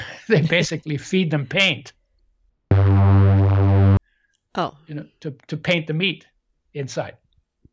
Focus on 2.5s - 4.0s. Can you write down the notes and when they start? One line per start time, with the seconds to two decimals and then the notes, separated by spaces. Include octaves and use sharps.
2.71 G2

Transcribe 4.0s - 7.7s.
Oh. you know, to, to paint the meat inside.